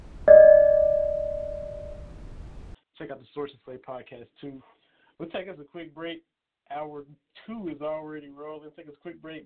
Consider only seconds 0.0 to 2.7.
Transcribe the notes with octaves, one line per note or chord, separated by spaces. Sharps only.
D5 D#5